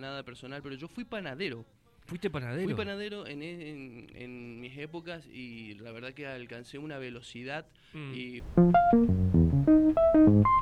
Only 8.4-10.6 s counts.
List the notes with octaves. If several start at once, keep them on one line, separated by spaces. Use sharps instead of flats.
F3
F5
A#3
F#2
E2
C#3
D#4
E5
D#4
G#2
C6